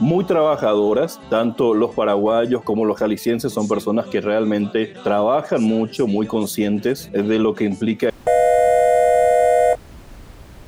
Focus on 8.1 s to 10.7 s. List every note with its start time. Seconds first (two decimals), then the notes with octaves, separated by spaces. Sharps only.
8.27 B4 D#5 F5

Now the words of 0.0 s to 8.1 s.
muy trabajadoras. Tanto los paraguayos como los jaliscienses son personas que realmente trabajan mucho, muy conscientes de lo que implica